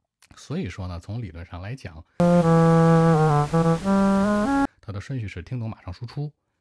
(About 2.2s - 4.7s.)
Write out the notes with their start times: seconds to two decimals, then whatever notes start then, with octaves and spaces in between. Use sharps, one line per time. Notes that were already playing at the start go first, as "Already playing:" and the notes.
Already playing: F3
2.43 E3
3.17 D#3
3.29 D3
3.53 E3
3.63 E3
3.81 G3
4.27 G#3
4.46 C#4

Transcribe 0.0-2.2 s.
所以说呢，从理论上来讲，